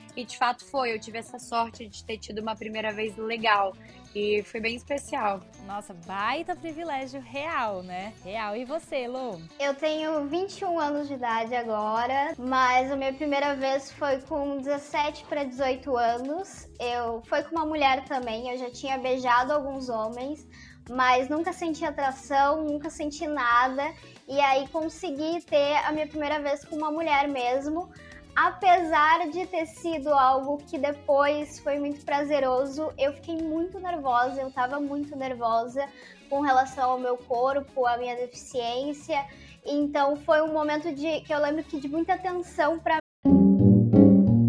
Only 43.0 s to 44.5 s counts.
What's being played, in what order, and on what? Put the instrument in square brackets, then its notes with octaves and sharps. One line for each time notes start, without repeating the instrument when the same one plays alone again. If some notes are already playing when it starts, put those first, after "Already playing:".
[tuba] F2 [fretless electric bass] G3 C#4
[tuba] G2 [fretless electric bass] A#2
[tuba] G#2 [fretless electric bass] G3 C#4
[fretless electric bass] A#2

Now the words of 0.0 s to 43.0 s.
E de fato foi, eu tive essa sorte de ter tido uma primeira vez legal. E foi bem especial. Nossa, baita privilégio real, né? Real. E você, Lu? Eu tenho 21 anos de idade agora, mas a minha primeira vez foi com 17 para 18 anos. Eu foi com uma mulher também, eu já tinha beijado alguns homens, mas nunca senti atração, nunca senti nada. E aí consegui ter a minha primeira vez com uma mulher mesmo. Apesar de ter sido algo que depois foi muito prazeroso, eu fiquei muito nervosa, eu tava muito nervosa com relação ao meu corpo, à minha deficiência. Então foi um momento de que eu lembro que de muita tensão para